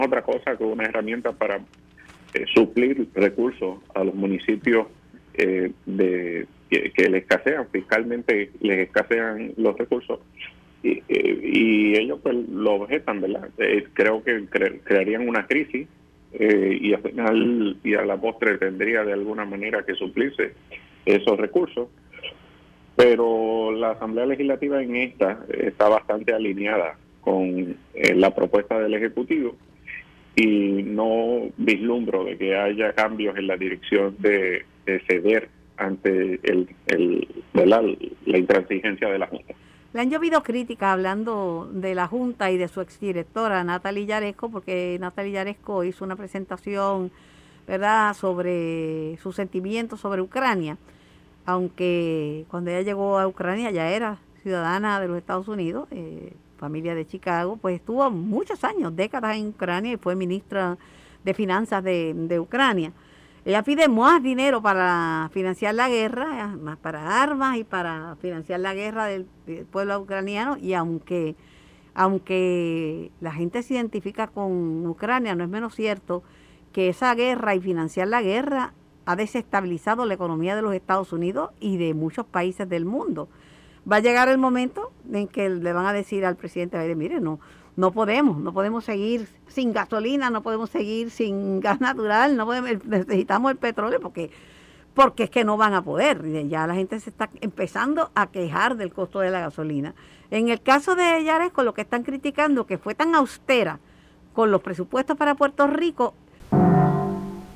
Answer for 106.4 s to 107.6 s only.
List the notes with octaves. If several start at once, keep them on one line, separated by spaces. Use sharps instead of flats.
G2 D3 F3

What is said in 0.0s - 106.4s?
es otra cosa que una herramienta para eh, suplir recursos a los municipios de que, les escasean, fiscalmente les escasean los recursos. Y, y ellos pues lo objetan, ¿verdad? creo que crearían una crisis eh, y al final y a la postre tendría de alguna manera que suplirse esos recursos. Pero la Asamblea Legislativa en esta está bastante alineada con eh, la propuesta del Ejecutivo y no vislumbro de que haya cambios en la dirección de, ceder ante el, el, la, la intransigencia de la Junta. Le han llovido críticas hablando de la Junta y de su exdirectora, Natalie Yaresco, porque Natalie Yaresco hizo una presentación, ¿verdad?, sobre sus sentimientos sobre Ucrania, aunque cuando ella llegó a Ucrania ya era ciudadana de los Estados Unidos, eh, familia de Chicago, pues estuvo muchos años, décadas en Ucrania y fue ministra de Finanzas de, de Ucrania. Ella pide más dinero para financiar la guerra, más para armas y para financiar la guerra del, pueblo ucraniano y aunque aunque la gente se identifica con Ucrania, no es menos cierto que esa guerra y financiar la guerra ha desestabilizado la economía de los Estados Unidos y de muchos países del mundo. Va a llegar el momento en que le van a decir al presidente Biden, mire, no, no podemos, no podemos seguir sin gasolina, no podemos seguir sin gas natural, no podemos, necesitamos el petróleo porque porque es que no van a poder. Ya la gente se está empezando a quejar del costo de la gasolina. En el caso de Yaresco, lo que están criticando que fue tan austera con los presupuestos para Puerto Rico